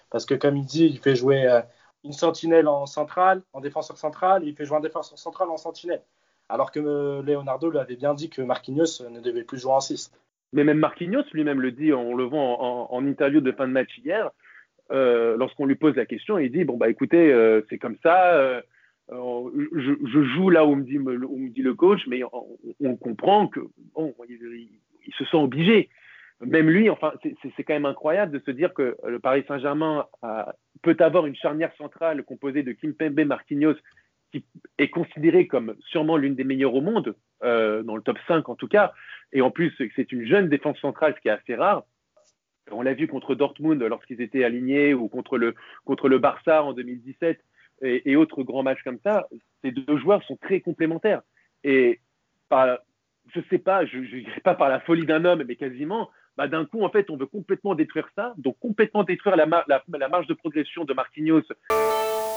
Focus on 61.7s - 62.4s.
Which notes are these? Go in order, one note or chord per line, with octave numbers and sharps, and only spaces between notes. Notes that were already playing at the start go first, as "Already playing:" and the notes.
Already playing: A3 D4 D6
A4